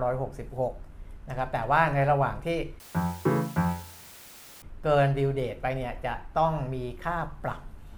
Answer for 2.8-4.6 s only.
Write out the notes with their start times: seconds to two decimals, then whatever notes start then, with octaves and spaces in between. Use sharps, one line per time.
2.95 F2
3.25 C#3 E3 A3
3.56 F2